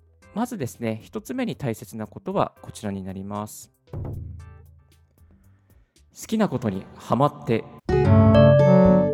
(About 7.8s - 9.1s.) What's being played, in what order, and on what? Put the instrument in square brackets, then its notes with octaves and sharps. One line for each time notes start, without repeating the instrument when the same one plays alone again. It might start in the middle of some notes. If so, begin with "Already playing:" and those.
[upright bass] C#2 A2 [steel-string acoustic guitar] F#4 G#4
[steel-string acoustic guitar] G2 A#2 C#4 [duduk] A3
[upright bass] C#3 [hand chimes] D5
[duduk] F#3 [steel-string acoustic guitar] A4
[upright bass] G1 G2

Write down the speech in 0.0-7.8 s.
まずですね、一つ目に大切なことはこちらになります。好きなことにハマって